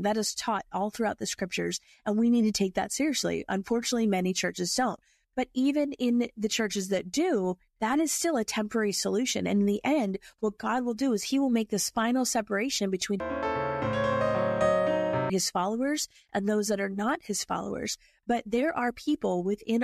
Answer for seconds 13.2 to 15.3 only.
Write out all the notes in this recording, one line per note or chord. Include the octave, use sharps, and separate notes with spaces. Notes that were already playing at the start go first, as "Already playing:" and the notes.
Already playing: D#2 E4 C5
C#4
A4
C#3
A2 C5
C#5
C4 C5
D#5
F#3
F#3 D#5
D#4
C3